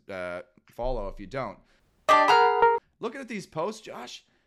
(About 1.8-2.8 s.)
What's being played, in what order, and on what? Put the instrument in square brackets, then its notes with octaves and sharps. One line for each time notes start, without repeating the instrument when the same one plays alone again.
[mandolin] D4 G4 D5 [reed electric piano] D#5 A5
[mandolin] G#4 A#5 F6 [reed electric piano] A#4 F#5 B5
[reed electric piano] A#4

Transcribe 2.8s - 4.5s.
Looking at these posts, Josh,